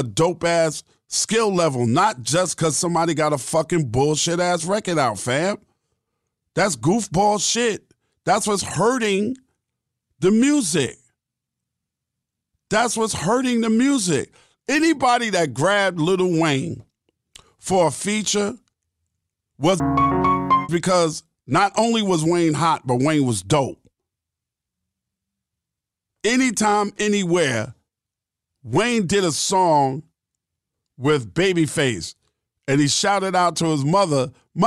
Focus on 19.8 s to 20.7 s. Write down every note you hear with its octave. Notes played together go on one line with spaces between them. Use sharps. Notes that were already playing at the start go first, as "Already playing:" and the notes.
Already playing: D#2 C#3
C#6
F#3
C#6
C6